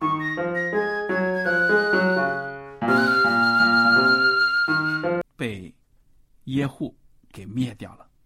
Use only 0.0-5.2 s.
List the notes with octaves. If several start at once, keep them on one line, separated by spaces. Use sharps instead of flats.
D#3 C#6
A#6
F3
A#6
G#3 G#6
F#3 G#6
G#6
F3 F#6
G#3
F#3
C#3
A#2
C3 F6
F#6
F6
A#2
A#2
A#2
C3
D#3
F3